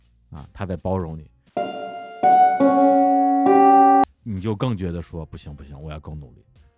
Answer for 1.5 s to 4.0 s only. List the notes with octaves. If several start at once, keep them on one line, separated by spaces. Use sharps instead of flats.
F5
F#5
C#4
G4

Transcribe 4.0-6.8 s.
你就更觉得说不行不行，我要更努力，